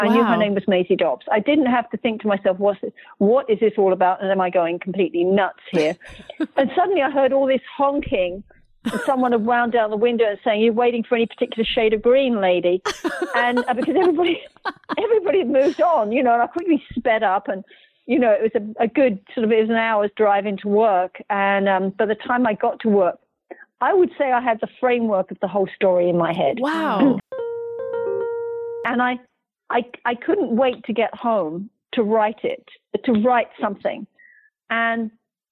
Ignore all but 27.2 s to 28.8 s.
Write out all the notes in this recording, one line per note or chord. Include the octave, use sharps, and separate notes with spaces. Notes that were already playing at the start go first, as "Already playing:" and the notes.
C5
A#4
C5
A#4
G4
A#4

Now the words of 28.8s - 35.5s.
And I, I, I couldn't wait to get home to write it, to write something. And